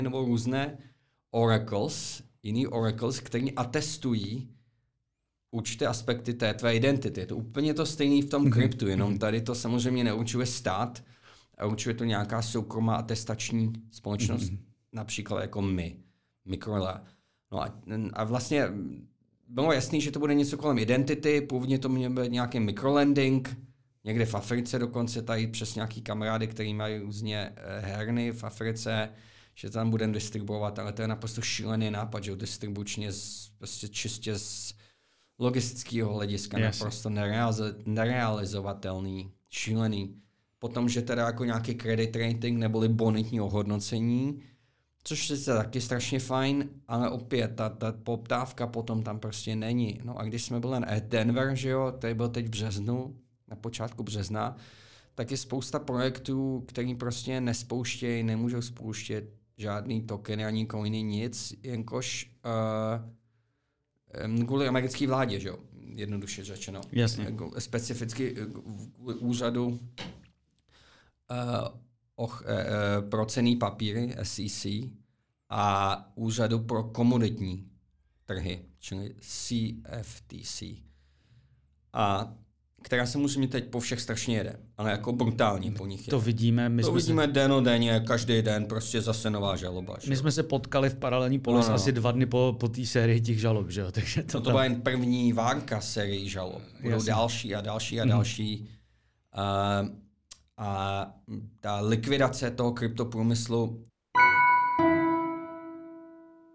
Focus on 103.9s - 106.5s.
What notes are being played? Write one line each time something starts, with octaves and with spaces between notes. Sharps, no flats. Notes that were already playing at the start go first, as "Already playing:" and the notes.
B5 F#6 C#7
E4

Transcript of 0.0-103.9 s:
nebo různé oracles, jiný oracles, který atestují určité aspekty té tvé identity. Je to úplně to stejné v tom mhm. kryptu, jenom tady to samozřejmě neurčuje stát, určuje to nějaká soukromá atestační společnost, mm-hmm. například jako my, Microla. No a, a vlastně bylo jasný, že to bude něco kolem identity, původně to měl být nějaký microlending, někde v Africe dokonce tady přes nějaký kamarády, který mají různě eh, herny v Africe, že tam budeme distribuovat, ale to je naprosto šílený nápad, že distribučně z, prostě čistě z logistického hlediska yes. naprosto nerealizovatelný, šílený. Potom, že teda jako nějaký credit rating neboli bonitní ohodnocení, což je taky strašně fajn, ale opět ta, ta poptávka potom tam prostě není. No a když jsme byli na Denver, že jo, který byl teď v březnu, na počátku března, tak je spousta projektů, který prostě nespouštějí, nemůžou spouštět žádný token, ani coiny, nic, jenkož uh, kvůli americké vládě, že jo, jednoduše řečeno. Jasně. Specificky kvůli úřadu och, uh, pro cený papíry SEC a úřadu pro komoditní trhy, čili CFTC. A která se musí teď po všech strašně jede, ale jako brutálně po nich To vidíme. My to jsme vidíme se... den o denně, každý den, prostě zase nová žaloba. Že? My jsme se potkali v paralelní polis no, no. asi dva dny po, po té sérii těch žalob, že jo? Takže to, no to tam... byla jen první vánka sérii žalob. Budou Jasně. další a další a mhm. další. Mm. Uh, a ta likvidace toho kryptoprůmyslu